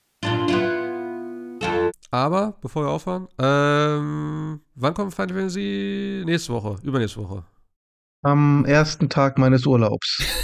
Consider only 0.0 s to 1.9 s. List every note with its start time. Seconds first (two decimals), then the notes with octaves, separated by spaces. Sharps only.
0.23 A#2 D4 F4
0.48 B3 E4 F4
1.61 F2 F4 A4